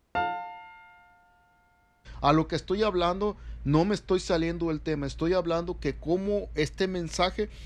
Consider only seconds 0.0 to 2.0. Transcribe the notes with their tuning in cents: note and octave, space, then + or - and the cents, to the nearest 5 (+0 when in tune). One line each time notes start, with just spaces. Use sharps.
F5 +20 A5 +35